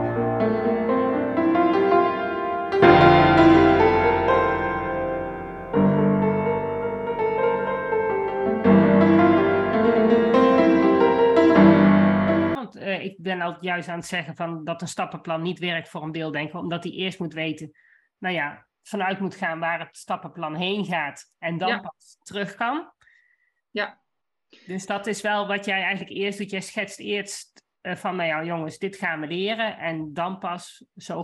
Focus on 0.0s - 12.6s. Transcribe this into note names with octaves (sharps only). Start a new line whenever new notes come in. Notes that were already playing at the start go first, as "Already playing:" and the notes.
Already playing: A#1 A#2 D4
A#3
A3
A#3
C4
D4
E4
F4
G4
F4
G4
F1 F2 D3 F4
F4
E4
E4
G4
A4
A#4
C5
G1 G2 D3 A#4
A4
A4
A#4
A#4
A#4
A4
C5
A#4
A#4
C5
A4
G4
G4
A3
G1 G2 E3 A#3
D4
E4
F4
G4
A3
A#3
A3
A#3
C4
E4
G4
A#4
A#4
E4
E4
G1 G2 E3 D4
E4